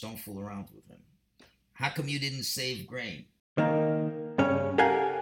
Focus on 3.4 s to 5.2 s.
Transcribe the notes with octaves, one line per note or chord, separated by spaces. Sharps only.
D#3 A#3
G2 C#3 C#4
G4 A4 A#4 F5 F#5 G#5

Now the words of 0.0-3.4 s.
Don't fool around with him. How come you didn't save grain?